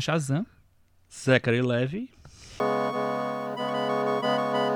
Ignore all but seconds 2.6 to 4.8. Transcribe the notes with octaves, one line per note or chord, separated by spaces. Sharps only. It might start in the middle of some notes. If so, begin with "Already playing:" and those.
Already playing: C#3 G#3 B3 C#6
C#3 G#3 B3
C#3 G#3 B3 B5
C#6
B5
C#6
C#6
C#3 G#3 B3 B5
C#6
B5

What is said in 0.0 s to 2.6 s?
Shazam. Zachary Levy,